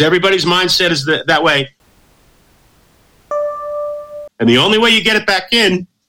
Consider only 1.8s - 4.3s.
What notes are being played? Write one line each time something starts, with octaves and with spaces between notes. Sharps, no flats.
D5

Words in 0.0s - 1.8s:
everybody's mindset is that, that way.